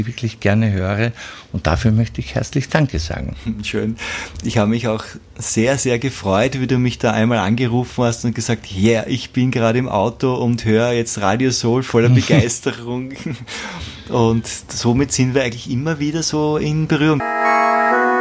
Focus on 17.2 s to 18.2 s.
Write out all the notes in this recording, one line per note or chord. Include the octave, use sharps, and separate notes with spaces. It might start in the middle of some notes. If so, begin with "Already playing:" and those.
Already playing: A#3 E4 G#4
C#6
B3 F#4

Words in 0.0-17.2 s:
ich wirklich gerne höre. Und dafür möchte ich herzlich Danke sagen. Schön. Ich habe mich auch sehr, sehr gefreut, wie du mich da einmal angerufen hast und gesagt, ja, yeah, ich bin gerade im Auto und höre jetzt Radio Soul voller Begeisterung. Und somit sind wir eigentlich immer wieder so in Berührung